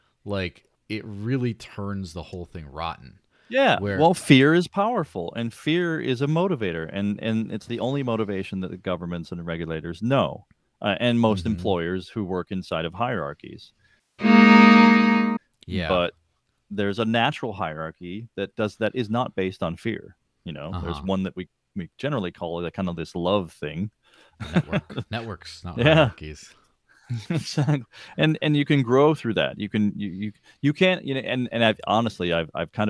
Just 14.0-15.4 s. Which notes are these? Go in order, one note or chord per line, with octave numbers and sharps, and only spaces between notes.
G#3 A#3 D#4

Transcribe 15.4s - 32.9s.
Yeah. but there's a natural hierarchy that does that is not based on fear you know there's Uh-huh. one that we we generally call it a kind of this love thing network networks, not Yeah. hierarchies. exactly. And and you can grow through that. You can you you, you can't you know and and i've honestly i've i've kind